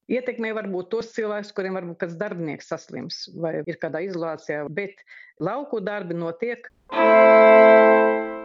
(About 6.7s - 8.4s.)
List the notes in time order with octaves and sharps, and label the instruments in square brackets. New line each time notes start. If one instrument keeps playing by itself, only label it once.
[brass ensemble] A3 C4 C5 [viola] E4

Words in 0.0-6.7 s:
Ietekmē varbūt tos cilvēkus, kuriem varbūt kāds darbinieks saslims vai ir kādā izolācijā, bet lauku darbi notiek.